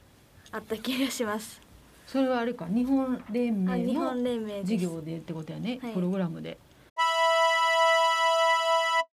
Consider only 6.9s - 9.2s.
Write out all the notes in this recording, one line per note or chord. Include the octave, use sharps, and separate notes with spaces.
E5 B5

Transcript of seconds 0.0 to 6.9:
あった気がします。それはあれか。日本連盟の本連盟です。事業でってことやね、はい。プログラムで。